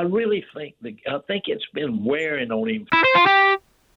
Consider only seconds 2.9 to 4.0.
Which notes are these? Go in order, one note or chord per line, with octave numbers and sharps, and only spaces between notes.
E4
C5
F4
G4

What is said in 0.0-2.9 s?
really think that I think it's been wearing on him